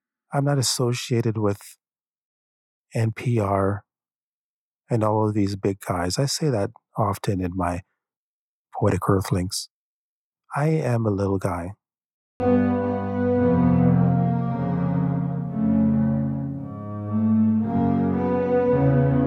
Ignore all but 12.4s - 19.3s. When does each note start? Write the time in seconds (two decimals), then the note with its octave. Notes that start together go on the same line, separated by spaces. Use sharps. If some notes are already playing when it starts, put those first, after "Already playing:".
Already playing: G2 B3
12.83 B3
13.36 F2 C3
13.89 A#3
14.42 F2 C#3
15.48 F2 C#3 A3
16.54 G#2
17.08 A3
17.61 F#2 C#3 A#3
18.14 B3
18.67 E2 C#3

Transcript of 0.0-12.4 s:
I'm not associated with NPR and all of these big guys. I say that often in my poetic earthlings. I am a little guy